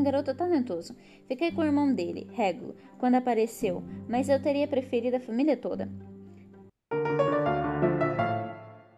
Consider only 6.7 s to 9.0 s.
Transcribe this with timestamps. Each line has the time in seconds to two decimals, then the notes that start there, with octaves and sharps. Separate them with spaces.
6.91 D3 A#4
7.05 D3 A#4
7.19 C#5
7.28 D3 D5
7.46 D2 F5
7.64 D3
7.82 F3 E5
8.01 A#1 E5
8.18 A2 F5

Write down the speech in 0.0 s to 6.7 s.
um garoto talentoso. Fiquei com o irmão dele, Regulo, quando apareceu, mas eu teria preferido a família toda.